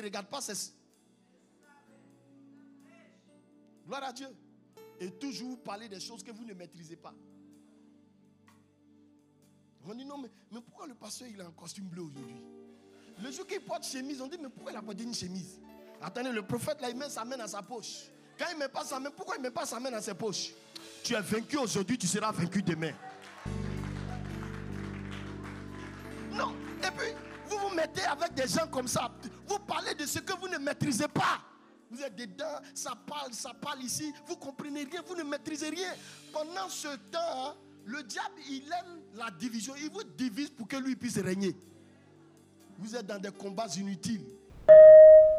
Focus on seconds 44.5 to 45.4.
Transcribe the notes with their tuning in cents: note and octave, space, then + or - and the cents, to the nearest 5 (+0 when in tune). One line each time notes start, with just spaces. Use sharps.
D#5 +5